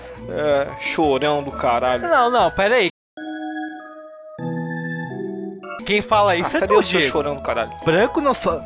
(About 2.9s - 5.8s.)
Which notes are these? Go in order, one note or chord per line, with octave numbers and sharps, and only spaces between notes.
D#4 F#5 G#6
D#5
C3 E3 B3 G#5 A5 A6
G3 E4 F#4
D5 F5 C#6 E6 F6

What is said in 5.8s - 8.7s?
Quem fala Ah, isso é cadê tu, o seu Diego. chorão do caralho? Branco não só.